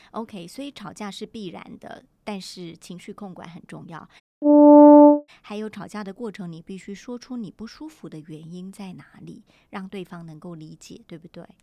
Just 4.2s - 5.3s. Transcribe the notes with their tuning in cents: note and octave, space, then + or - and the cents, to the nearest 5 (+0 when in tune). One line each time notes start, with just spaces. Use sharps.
D4 +5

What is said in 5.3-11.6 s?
还有吵架的过程，你必须说出你不舒服的原因在哪里，让对方能够理解，对不对？